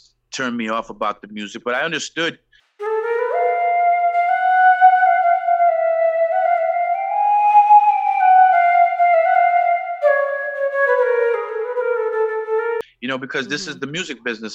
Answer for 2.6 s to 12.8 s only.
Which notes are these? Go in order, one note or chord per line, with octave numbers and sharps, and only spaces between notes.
G#4
A4
A#4
B4
F5
F5
F#5
F5
F5
F#5
F5
F5
E5
F#5
F5
E5
F5
G5
G#5
G5
G5
F#5
F5
F5
E5
F#5
F5
D5
C#5
C#5
C#5
B4
B4
A#4
G#4
A4
B4
B4
A#4
A4
A4
A4
A4
A#4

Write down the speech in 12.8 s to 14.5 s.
you know, because this is Mhm. the music business.